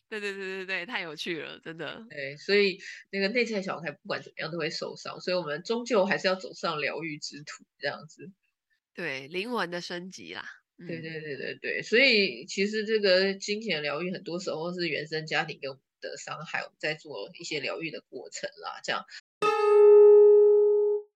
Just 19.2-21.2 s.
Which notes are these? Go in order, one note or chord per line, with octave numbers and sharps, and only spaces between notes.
G#4 A4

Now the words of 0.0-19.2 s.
对对对对对，太有趣了，真的。对，所以那个内在小孩不管怎么样都会受伤，所以我们终究还是要走上疗愈之途，这样子。对，灵魂的升级啦。嗯、对对对对对，所以其实这个金钱疗愈很多时候是原生家庭跟。的伤害，我们在做一些疗愈的过程啦，这样。